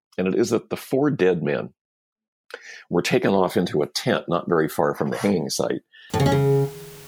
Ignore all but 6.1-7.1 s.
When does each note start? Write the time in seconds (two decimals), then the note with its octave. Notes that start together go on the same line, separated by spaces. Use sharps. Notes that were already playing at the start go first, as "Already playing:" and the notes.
6.14 A2
6.20 C#3
6.26 C#4
6.32 C#3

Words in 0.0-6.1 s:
and it is that the four dead men were taken off into a tent not very far from the hanging site,